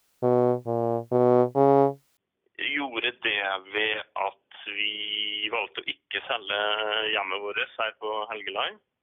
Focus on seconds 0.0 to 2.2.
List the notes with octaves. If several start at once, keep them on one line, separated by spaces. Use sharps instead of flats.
B2
A#2
B2
C#3